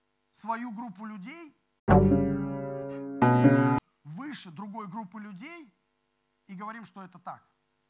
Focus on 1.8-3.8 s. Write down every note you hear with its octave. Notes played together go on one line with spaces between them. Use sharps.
G1 G2 D3 F#3 G3
C#3
B2
C#3